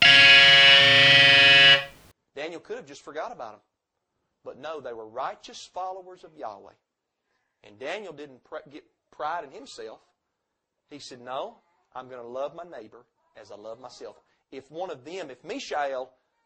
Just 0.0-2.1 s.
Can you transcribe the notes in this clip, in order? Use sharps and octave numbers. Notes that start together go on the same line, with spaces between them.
C#5 F5